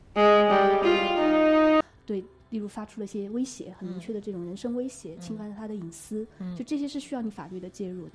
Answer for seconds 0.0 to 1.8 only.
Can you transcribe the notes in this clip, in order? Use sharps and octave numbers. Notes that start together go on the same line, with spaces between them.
G#3
G3
F4
D#4